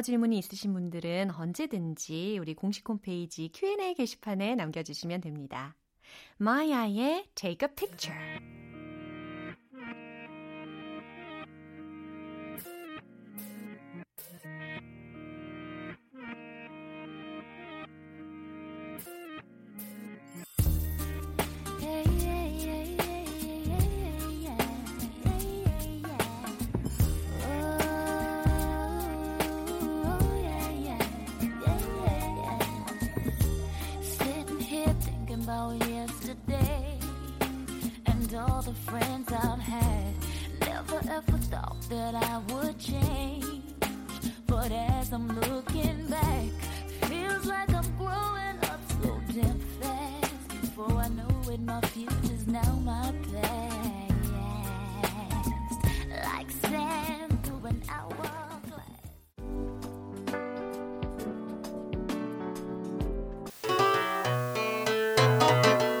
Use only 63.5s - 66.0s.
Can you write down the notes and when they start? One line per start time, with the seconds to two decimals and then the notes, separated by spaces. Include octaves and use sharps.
63.64 A2
63.69 F#4
63.79 E4 G4
63.94 F#3
64.25 B2
64.55 A3
64.86 A3
65.17 B2 C4 E4
65.40 B3 D#4
65.48 B2
65.63 A3 C4
65.80 A3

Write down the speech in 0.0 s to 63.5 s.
질문이 있으신 분들은 언제든지 우리 공식 홈페이지 Q&A 게시판에 남겨주시면 됩니다. 마야의 Take a Picture that I would change. But as I'm looking back, feels like I'm growing up so damn fast. Before I know it, my future.